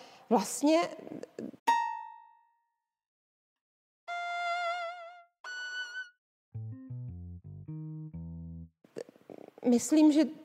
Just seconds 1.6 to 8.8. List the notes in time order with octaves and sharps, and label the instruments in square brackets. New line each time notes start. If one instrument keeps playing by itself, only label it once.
[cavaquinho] A5 A#5
[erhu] F5
F#6
[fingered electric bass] A2
C4
B2
F2
G1
D#3
E2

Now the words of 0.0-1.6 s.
vlastně